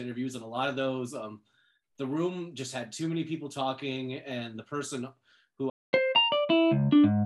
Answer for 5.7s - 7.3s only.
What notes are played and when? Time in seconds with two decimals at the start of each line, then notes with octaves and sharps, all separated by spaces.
5.94 C5
6.16 A#5
6.32 D5
6.50 E4
6.71 C#2
6.92 D4
7.04 G#2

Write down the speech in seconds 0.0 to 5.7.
interviews, and a lot of those, um, the room just had too many people talking, and the person who